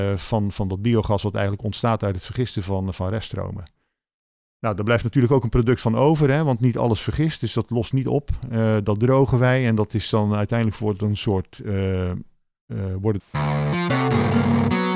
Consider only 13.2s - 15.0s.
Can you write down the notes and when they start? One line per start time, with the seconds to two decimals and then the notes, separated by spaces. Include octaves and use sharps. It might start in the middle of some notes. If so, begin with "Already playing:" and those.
13.35 D2
13.73 F3
13.90 C3 F#4 A4 C#5
14.10 C#2 G2 A#2 G4 G#4
14.32 A#3
14.71 F#3 B3